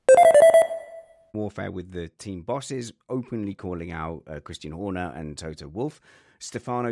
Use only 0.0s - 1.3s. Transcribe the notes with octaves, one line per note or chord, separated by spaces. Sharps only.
C5
F5
E5
D5
E5
E5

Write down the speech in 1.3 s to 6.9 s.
warfare with the team bosses, openly calling out uh, Christian Horner and Toto Wolff. Stefano